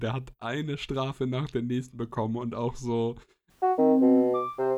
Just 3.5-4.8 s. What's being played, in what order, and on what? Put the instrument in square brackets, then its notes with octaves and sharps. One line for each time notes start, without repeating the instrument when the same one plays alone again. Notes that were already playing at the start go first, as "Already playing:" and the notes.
[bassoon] F#4
[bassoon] D#3 [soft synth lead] C4
[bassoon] B2
[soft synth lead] D6
[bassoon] C3 [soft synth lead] C5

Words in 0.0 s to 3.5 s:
Der hat eine Strafe nach der nächsten bekommen und auch so.